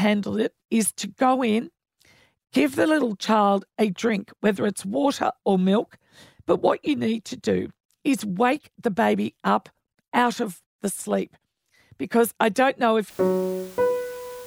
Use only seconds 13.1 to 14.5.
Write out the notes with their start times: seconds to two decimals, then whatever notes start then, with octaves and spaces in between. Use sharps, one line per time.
13.19 F#3
13.78 B4